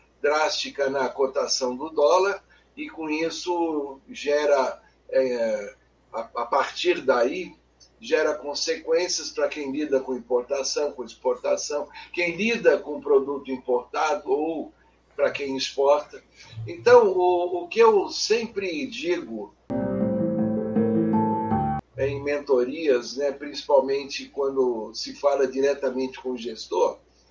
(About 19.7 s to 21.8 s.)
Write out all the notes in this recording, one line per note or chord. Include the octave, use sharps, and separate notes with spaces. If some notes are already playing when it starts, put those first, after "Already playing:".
Already playing: C2 A#2 C4 C5 D5
G3
A2 C5
E3
A2
A3
A2 A#4
E3
A2 A5
A3
D2 G5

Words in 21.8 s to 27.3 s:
em mentorias, né, principalmente quando se fala diretamente com o gestor,